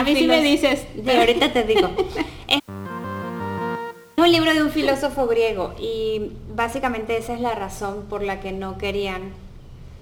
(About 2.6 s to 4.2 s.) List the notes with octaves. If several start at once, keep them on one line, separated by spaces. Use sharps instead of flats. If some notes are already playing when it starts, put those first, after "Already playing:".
G2
F3 A#3 C5
G2 C5
F3 A#3
G2 A#4
F3 A#3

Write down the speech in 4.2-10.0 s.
un libro de un filósofo griego y básicamente esa es la razón por la que no querían